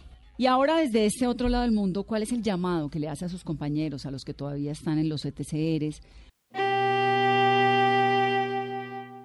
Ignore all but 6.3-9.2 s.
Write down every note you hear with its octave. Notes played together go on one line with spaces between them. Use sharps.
B2 G4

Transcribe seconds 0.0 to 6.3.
Y ahora desde este otro lado del mundo, ¿cuál es el llamado que le hace a sus compañeros, a los que todavía están en los ETCRs?